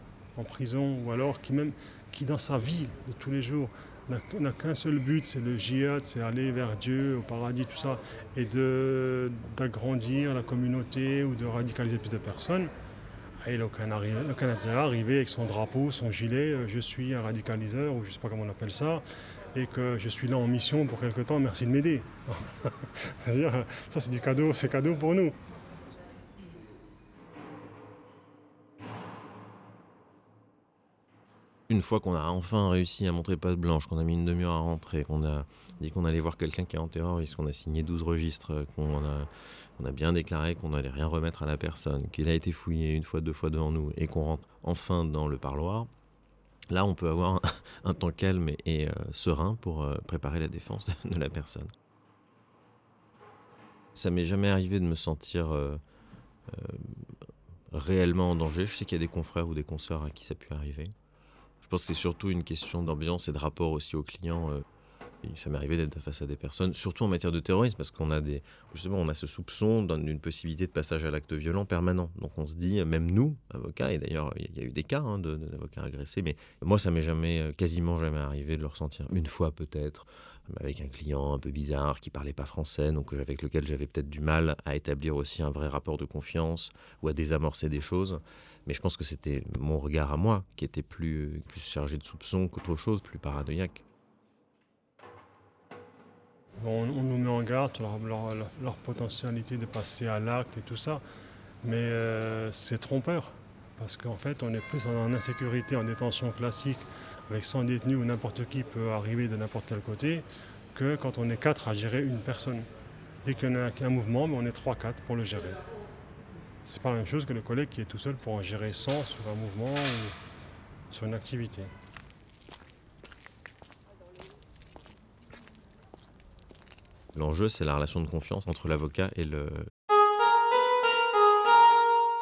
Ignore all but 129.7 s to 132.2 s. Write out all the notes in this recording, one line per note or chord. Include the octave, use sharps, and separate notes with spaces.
G#4
A#4
B4
A#4
G#4
A#4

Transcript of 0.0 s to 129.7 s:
en prison ou alors qui même qui dans sa vie de tous les jours n'a qu'un seul but, c'est le djihad, c'est aller vers Dieu, au paradis, tout ça, et d'agrandir la communauté ou de radicaliser plus de personnes. Aucun, aucun, intérêt à arriver avec son drapeau, son gilet, euh, je suis un radicaliseur, ou je ne sais pas comment on appelle ça, et que je suis là en mission pour quelque temps, merci de m'aider. ça c'est du cadeau, c'est cadeau pour nous. Une fois qu'on a enfin réussi à montrer passe blanche, qu'on a mis une demi-heure à rentrer, qu'on a dit qu'on allait voir quelqu'un qui est en terroriste, qu'on a signé 12 registres, qu'on a, bien déclaré qu'on n'allait rien remettre à la personne, qu'il a été fouillé une fois, deux fois devant nous et qu'on rentre enfin dans le parloir, là on peut avoir un, temps calme et, euh, serein pour euh, préparer la défense de la personne. Ça m'est jamais arrivé de me sentir euh, réellement en danger. Je sais qu'il y a des confrères ou des consoeurs à qui ça pu arriver. Je pense que c'est surtout une question d'ambiance et de rapport aussi aux clients. Euh, ça m'est arrivé d'être face à des personnes, surtout en matière de terrorisme, parce qu'on a justement, on a ce soupçon d'une possibilité de passage à l'acte violent permanent. Donc on se dit, même nous, avocats, et d'ailleurs il y a eu des cas hein, d'avocats agressés, mais moi ça m'est jamais, euh, quasiment jamais arrivé de le ressentir. Une fois peut-être, avec un client un peu bizarre qui parlait pas français, donc avec lequel j'avais peut-être du mal à établir aussi un vrai rapport de confiance ou à désamorcer des choses. Mais je pense que c'était mon regard à moi qui était plus chargé de soupçons qu'autre chose, plus paranoïaque. On, nous met en garde sur leur, potentialité de passer à l'acte et tout ça, mais euh, c'est trompeur. Parce qu'en fait, on est plus en insécurité en détention classique avec 100 détenus où n'importe qui peut arriver de n'importe quel côté, que quand on est 4 à gérer une personne. Dès qu'il y a un mouvement, on est 3-4 pour le gérer. C'est pas la même chose que le collègue qui est tout seul pour en gérer 100 sur un mouvement ou sur une activité. L'enjeu, c'est la relation de confiance entre l'avocat et le,